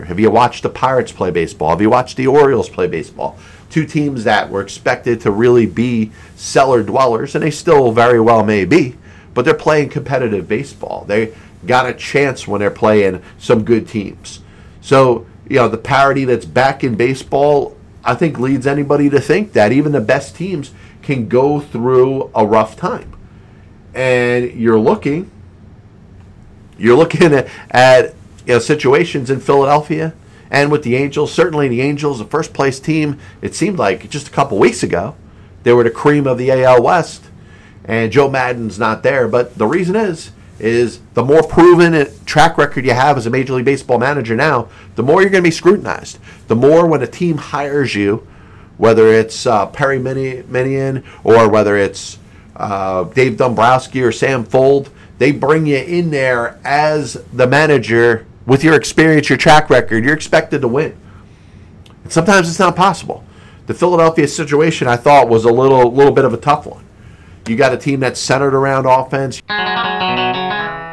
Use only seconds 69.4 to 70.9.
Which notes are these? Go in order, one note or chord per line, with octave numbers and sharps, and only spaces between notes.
G#3
F#3
G#3
A#3
F#3 G#3
F#3
B2
F#3
C#3 F#3
G#3
E3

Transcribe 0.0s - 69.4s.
Have you watched the Pirates play baseball? Have you watched the Orioles play baseball? Two teams that were expected to really be cellar dwellers, and they still very well may be, but they're playing competitive baseball. They got a chance when they're playing some good teams. So, you know, the parity that's back in baseball, I think leads anybody to think that even the best teams can go through a rough time. And you're looking, You're looking at, at you know, situations in Philadelphia and with the Angels. Certainly, the Angels, the first place team, it seemed like just a couple weeks ago, they were the cream of the AL West, and Joe Maddon's not there. But the reason is, is the more proven track record you have as a Major League Baseball manager now, the more you're going to be scrutinized. The more when a team hires you, whether it's uh, Perry Minasian or whether it's uh, Dave Dombrowski or Sam Fuld, they bring you in there as the manager with your experience, your track record. You're expected to win. And sometimes it's not possible. The Philadelphia situation, I thought, was a little, little bit of a tough one. You got a team that's centered around offense.